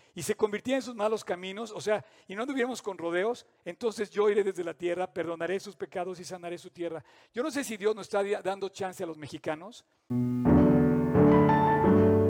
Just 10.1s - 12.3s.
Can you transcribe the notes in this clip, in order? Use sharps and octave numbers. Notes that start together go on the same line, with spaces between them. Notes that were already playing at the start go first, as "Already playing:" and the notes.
Already playing: B2
E2 D3 F#3
F#2 D3 A3
B5
A5
A5
G2 F#3 A3